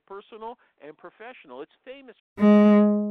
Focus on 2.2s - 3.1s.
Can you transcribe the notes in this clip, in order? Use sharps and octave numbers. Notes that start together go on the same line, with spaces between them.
G#3